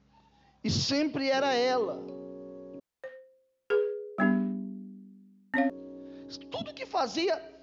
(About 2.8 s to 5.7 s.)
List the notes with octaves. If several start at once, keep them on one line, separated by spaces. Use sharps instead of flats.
C5
G#4 B4
G3 B3 D4 G4
C4 C#4 C#5 F5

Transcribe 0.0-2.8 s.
E sempre era ela.